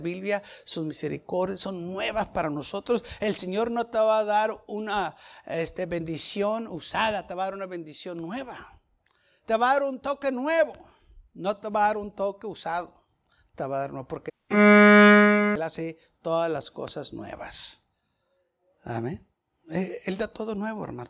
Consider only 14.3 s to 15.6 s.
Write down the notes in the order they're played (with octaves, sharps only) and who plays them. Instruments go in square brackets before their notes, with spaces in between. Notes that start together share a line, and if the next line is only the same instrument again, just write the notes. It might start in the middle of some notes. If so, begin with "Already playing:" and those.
[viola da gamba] G#3